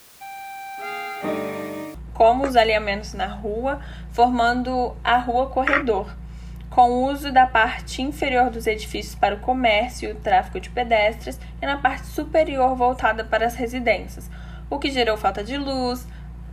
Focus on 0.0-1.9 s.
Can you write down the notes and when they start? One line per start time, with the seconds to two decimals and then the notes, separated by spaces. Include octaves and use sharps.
0.22 G5
0.80 G#4 F5
1.24 G2 D3 A3 D#4 D5 D#5